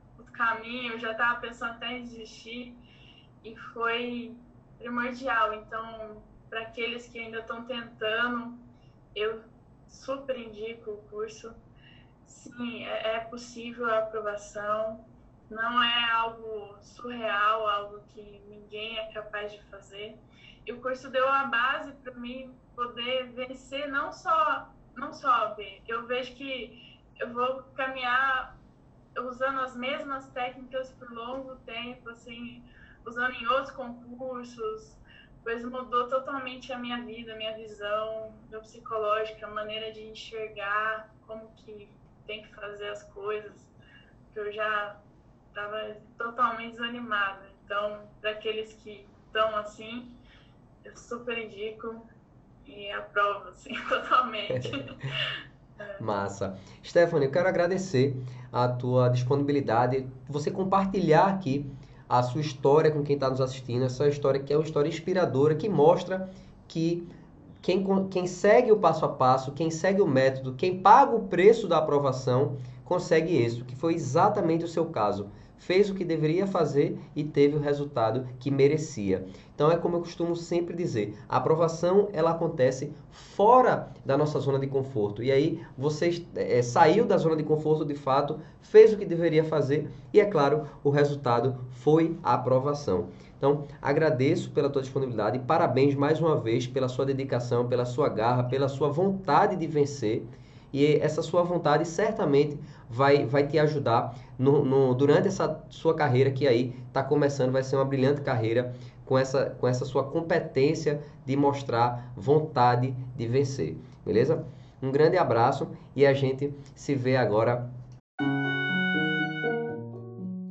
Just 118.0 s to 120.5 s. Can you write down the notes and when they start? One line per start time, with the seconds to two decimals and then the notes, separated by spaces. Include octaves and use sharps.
118.19 C#3 F#5
118.45 F#4
118.69 F#3
118.94 D#3
119.19 D#3
119.44 A#3
119.69 A#2
119.93 F#4
120.18 F#3